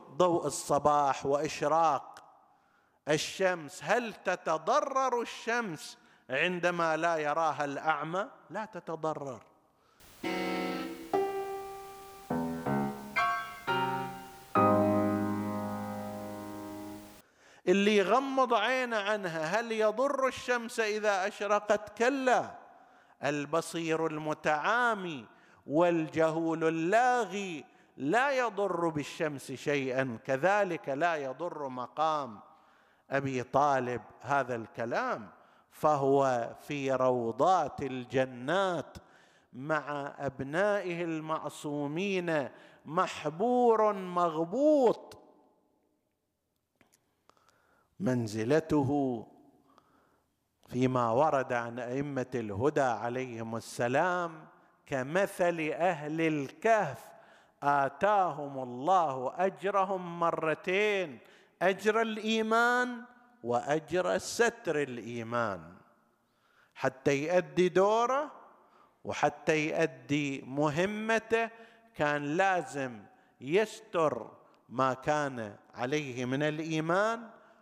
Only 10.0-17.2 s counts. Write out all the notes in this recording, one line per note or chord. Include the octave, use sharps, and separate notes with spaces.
F#3 C4 D#4 E4 A#4
G4
E2
C#2
F5 C#6 E6 G6 C7 D7
C3 F#3 G5 A#5 F6
G#2 G3 C4 D#4 G5 D#6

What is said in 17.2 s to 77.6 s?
اللي يغمض عينه عنها هل يضر الشمس إذا أشرقت؟ كلا. البصير المتعامي والجهول اللاغي لا يضر بالشمس شيئا كذلك لا يضر مقام أبي طالب هذا الكلام. فهو في روضات الجنات مع أبنائه المعصومين محبور مغبوط. منزلته فيما ورد عن أئمة الهدى عليهم السلام كمثل أهل الكهف. آتاهم الله أجرهم مرتين أجر الإيمان وأجر ستر الإيمان. حتى يؤدي دوره وحتى يؤدي مهمته كان لازم يستر ما كان عليه من الإيمان